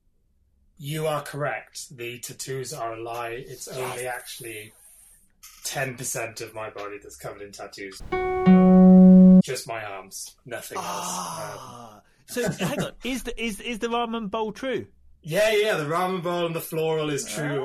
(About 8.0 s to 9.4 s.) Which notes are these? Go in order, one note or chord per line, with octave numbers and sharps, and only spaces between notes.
F#4
F#3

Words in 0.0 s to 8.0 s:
You are correct. The tattoos are a lie. It's only actually ten percent of my body that's covered in tattoos.